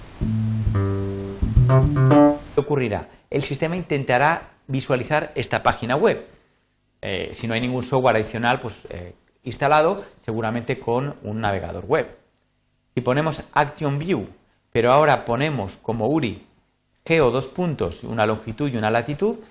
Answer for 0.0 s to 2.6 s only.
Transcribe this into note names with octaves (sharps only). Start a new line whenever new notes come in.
A2
A2
G2
A2
B2
C3
D3
C3
D3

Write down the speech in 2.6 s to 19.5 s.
ocurrirá? El sistema intentará visualizar esta página web. Eh, si no hay ningún software adicional pues, eh, instalado, seguramente con un navegador web. Si ponemos Action View, pero ahora ponemos como URI geo dos puntos, una longitud y una latitud,